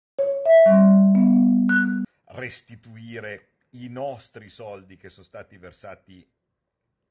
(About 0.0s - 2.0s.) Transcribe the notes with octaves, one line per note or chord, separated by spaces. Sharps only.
C#5
E5
G3
B3
F#6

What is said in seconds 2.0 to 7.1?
restituire i nostri soldi che sono stati versati